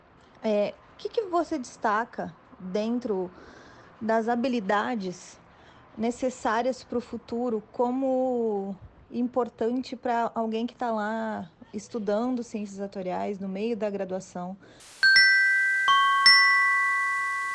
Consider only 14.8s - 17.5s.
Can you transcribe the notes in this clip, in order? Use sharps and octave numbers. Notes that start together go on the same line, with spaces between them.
G6
B6
C#6
B6